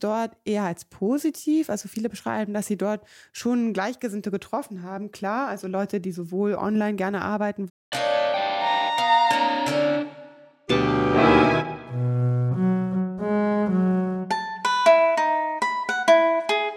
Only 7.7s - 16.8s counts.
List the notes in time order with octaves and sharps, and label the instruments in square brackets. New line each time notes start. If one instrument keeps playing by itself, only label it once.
[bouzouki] D4 D#4 C#5 [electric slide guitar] D5 F5
[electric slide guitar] D5 F5 G5
[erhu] A#5
[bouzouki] B3 [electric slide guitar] F5
[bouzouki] A#3 D#4 [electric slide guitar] D4 C#5
[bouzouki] D3 C#4 A#4
[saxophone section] D2 F#3 G4 [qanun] B2 A5
[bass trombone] D#2 [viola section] D#3 E4 G#5
[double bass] B2
F#3
G#3
F#3
[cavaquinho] A5
B4
E4
D#4
B5
F#5
E4
G#4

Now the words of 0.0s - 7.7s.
dort eher als positiv. Also viele beschreiben, dass sie dort schon Gleichgesinnte getroffen haben. Klar, also Leute, die sowohl online gerne arbeiten